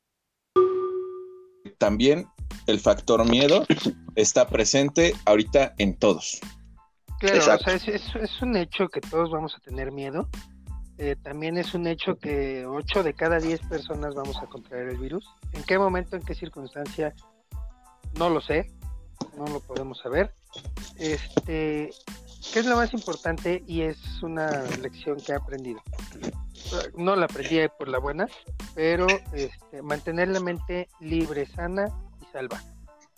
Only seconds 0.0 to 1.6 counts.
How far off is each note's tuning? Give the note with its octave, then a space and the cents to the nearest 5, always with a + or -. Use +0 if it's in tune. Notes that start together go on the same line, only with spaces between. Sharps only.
F#4 +0 D6 +25